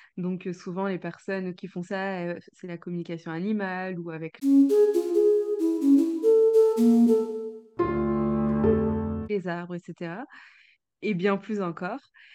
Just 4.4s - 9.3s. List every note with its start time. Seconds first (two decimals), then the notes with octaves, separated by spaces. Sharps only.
4.42 C#4
4.69 G#4
4.94 F4
5.14 G#4
5.59 E4
5.81 C#4
5.98 E4
6.22 A4
6.53 A4
6.77 A#3
7.08 A4
7.79 D2 F4
8.63 F2 A4